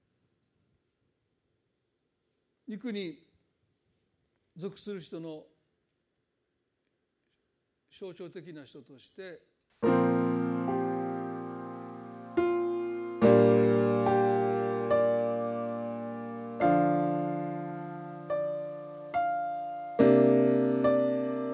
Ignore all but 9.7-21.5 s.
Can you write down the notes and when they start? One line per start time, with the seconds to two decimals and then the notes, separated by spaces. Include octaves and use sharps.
9.83 A#2 F3 C4 A#4
10.68 G4
12.37 F4
13.22 A#2 G3 A#3 D4
14.06 G4
14.91 D5
16.60 D3 F3 D4 F5
18.30 D5
19.14 F5
19.99 C3 A#3 D4
20.84 D5